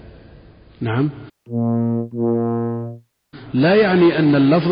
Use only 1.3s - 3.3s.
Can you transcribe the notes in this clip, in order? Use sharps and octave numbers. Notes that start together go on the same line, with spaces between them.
A#2
A#2